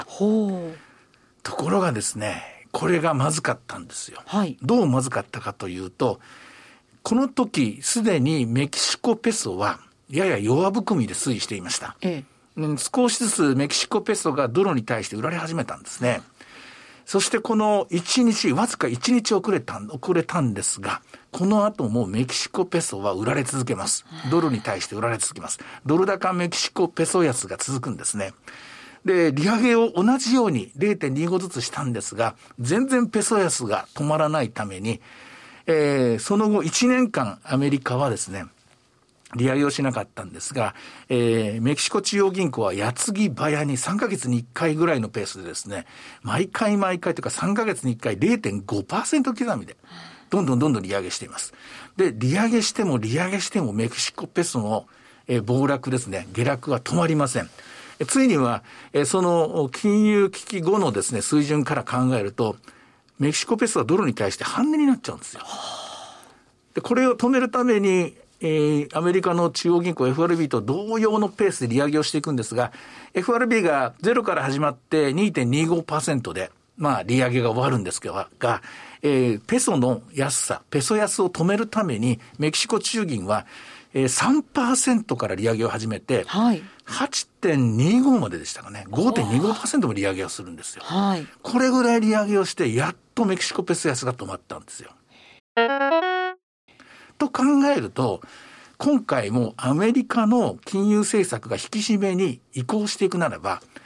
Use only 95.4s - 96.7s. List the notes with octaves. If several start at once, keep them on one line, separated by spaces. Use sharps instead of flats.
A#3
C#4
C#4
E4
F#4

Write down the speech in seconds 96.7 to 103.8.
と考えると、今回もアメリカの金融政策が引き締めに移行していくならば、